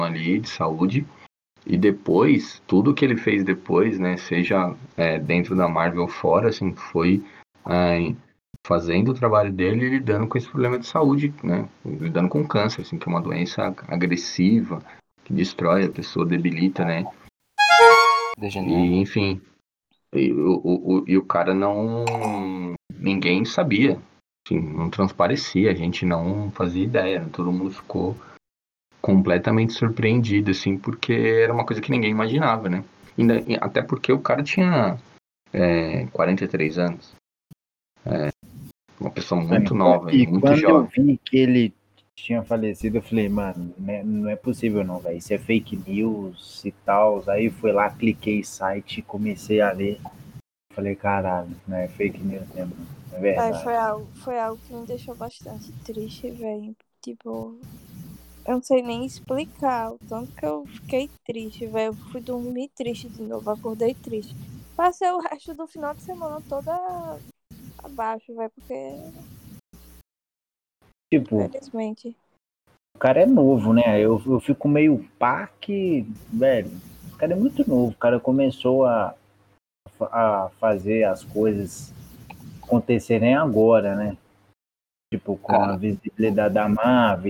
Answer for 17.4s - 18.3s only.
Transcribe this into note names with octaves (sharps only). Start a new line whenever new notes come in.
G#5
F5
A#4
C#6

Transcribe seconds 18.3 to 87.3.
E, enfim, e o, o- e o cara não. Ninguém sabia, assim, não transparecia, a gente não fazia ideia, todo mundo ficou completamente surpreendido, assim, porque era uma coisa que ninguém imaginava, né? Ainda- até porque o cara tinha é, 43 anos. É, uma pessoa muito nova e muito quando eu jovem. vi que ele tinha falecido, eu falei, mano, né, não é possível não, velho. Isso é fake news e tal. Aí fui lá, cliquei site, comecei a ler. Falei, caralho, não é fake news mesmo. É Aí verdade. foi algo, foi algo que me deixou bastante triste, velho. Tipo, eu não sei nem explicar o tanto que eu fiquei triste, velho. Eu fui dormir triste de novo, acordei triste. Passei o resto do final de semana toda abaixo, velho, porque, Tipo, infelizmente. o cara é novo, né? Eu, eu fico meio pá que, velho, o cara é muito novo. O cara começou a, a fazer as coisas acontecerem agora, né? Tipo, com Cara. a visibilidade da Marvel